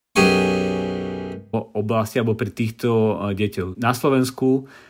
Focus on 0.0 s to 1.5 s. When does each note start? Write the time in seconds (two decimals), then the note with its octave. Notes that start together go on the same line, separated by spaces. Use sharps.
0.16 B1 F#2 G4 G#4 G#5 C#6